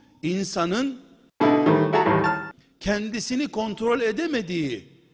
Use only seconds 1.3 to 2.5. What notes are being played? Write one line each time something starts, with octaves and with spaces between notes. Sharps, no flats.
B2 D3 D#4 E4
A2 D#3 E3 G3 A3
E4 F#4 G#4 A4 A5 A#5
A1 D#2 A2 E3 G3
A5 F6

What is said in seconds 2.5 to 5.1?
kendisini kontrol edemediği